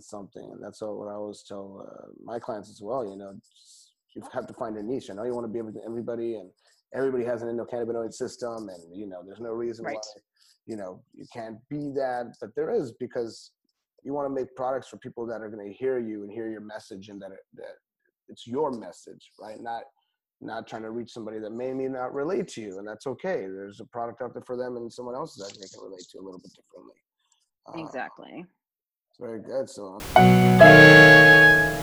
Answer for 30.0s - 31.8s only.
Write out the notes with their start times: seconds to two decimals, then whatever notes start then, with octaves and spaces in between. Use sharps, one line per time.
30.16 B2 F#3 F#5
30.61 D#3 A4 C#5 E5 F5 G#5